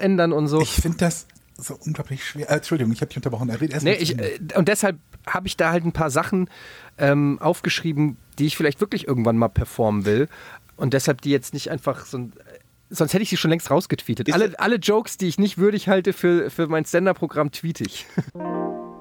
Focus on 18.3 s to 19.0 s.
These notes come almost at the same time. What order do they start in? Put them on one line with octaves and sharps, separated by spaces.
F3 D#4 F4 A#3 G4